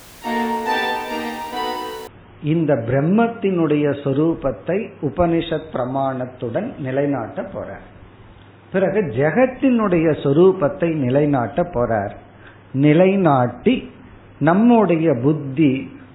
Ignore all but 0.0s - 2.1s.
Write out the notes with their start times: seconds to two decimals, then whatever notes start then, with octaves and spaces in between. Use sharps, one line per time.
0.23 A#3 D#4 F#4 A4 A#5
0.66 B3 D#4 G4 A5
1.09 A#3 D#4 G4 A#5
1.51 B3 D#4 F#4 A4 B5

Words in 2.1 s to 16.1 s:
இந்த பிரம்மத்தினுடைய சொரூபத்தை உபனிஷத் பிரமாணத்துடன் நிலைநாட்ட போறார். பிறகு ஜெகத்தினுடைய சொரூபத்தை நிலைநாட்ட போறார். நிலைநாட்டி நம்முடைய புத்தி